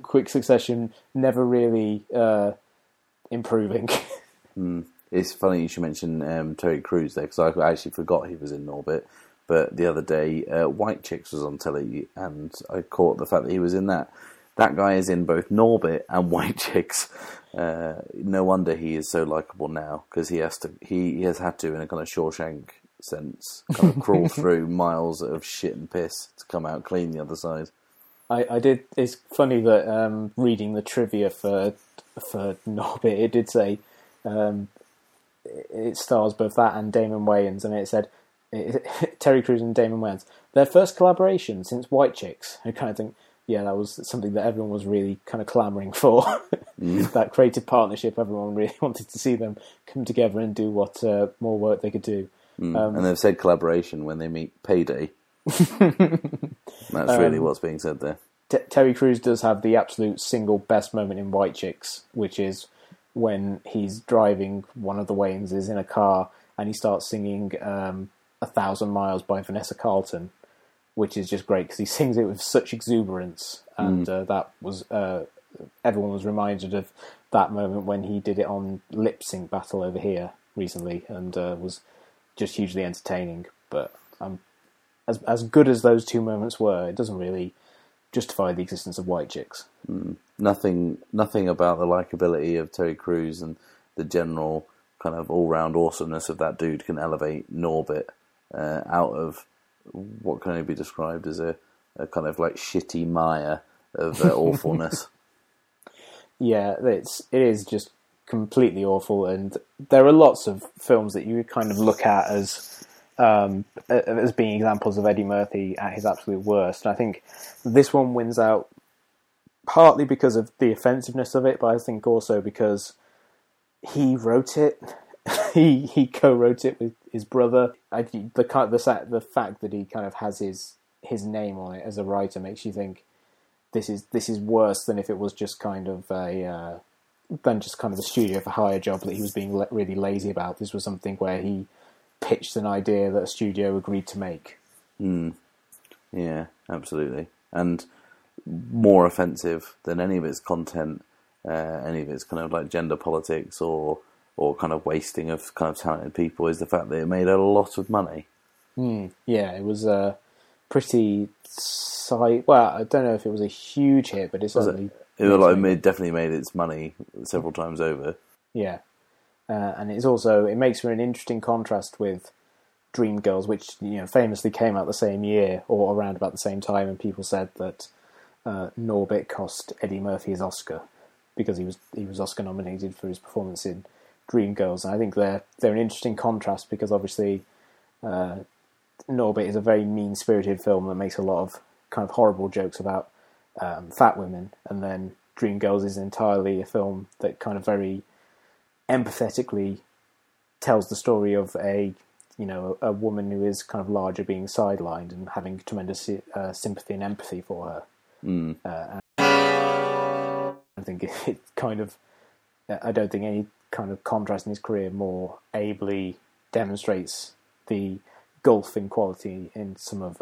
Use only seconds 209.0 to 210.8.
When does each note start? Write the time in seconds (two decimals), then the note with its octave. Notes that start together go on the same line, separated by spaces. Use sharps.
209.18 C#3 G3 B3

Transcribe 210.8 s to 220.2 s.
I think it, it kind of I don't think any kind of contrast in his career more ably demonstrates the gulf in quality in some of